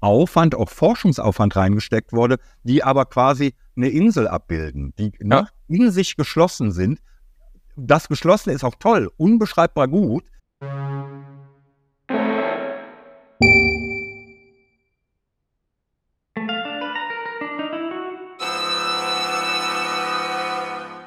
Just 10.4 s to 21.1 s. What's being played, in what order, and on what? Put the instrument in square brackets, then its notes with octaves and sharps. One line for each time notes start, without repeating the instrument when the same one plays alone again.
[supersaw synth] C#3
[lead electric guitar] E2 C#5 [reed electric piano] A3 C4
[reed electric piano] E5
[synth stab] A1 D#2 G4 D7
[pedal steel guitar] A3
F5
D4
B4
A#5
A#4
A#4
D4
D#4
E4
F#4
[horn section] G#2 F3 B3 [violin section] E6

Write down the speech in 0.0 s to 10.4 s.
Aufwand, auch Forschungsaufwand reingesteckt wurde, die aber quasi eine Insel abbilden, die ja. in sich geschlossen sind. Das Geschlossene ist auch toll, unbeschreibbar gut,